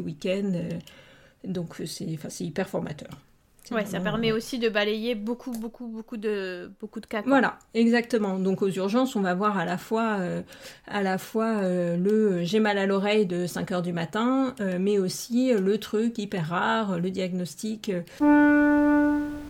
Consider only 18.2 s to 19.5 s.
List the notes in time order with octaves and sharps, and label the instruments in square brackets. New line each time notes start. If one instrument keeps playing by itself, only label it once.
[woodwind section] D4